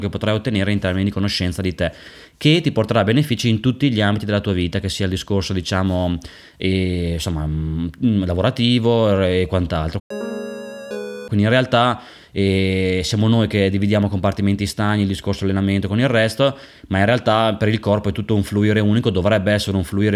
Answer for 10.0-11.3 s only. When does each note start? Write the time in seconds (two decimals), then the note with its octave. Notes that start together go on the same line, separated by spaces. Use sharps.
10.10 G#3 C#5
10.20 A#3
10.31 G#3
10.90 G#3 B4